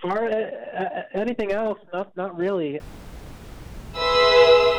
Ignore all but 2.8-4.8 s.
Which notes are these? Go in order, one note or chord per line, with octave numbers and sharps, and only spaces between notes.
G#4 B4 E5 C6 D#6 E6